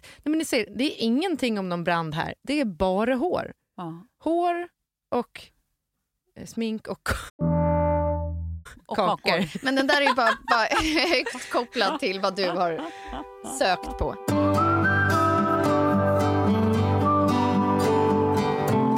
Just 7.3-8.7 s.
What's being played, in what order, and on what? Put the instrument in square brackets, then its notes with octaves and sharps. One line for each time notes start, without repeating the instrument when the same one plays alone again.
[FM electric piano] E2 [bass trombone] D4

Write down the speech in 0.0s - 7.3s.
Nej, men ni ser, det är ingenting om någon brand här. Det är bara hår. Ja. Hår och eh, smink och,